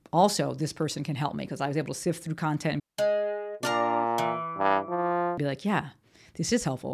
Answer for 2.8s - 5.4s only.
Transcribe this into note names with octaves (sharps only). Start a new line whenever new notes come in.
G#3
A#2 D4 A#4 A#5
E3
G2
F3